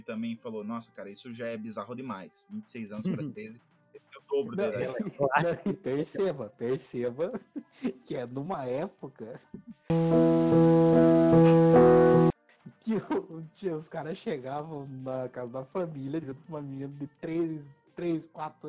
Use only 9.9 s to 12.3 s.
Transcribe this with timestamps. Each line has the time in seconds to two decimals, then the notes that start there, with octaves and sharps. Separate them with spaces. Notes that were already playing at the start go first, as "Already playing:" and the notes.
Already playing: E3
10.11 B3 E4
10.52 E3
10.93 B3 E4
11.32 E3
11.73 B3 F#4
12.14 E3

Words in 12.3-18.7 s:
que os, os caras chegavam na casa da família dizendo pra uma menina de 3, 3 4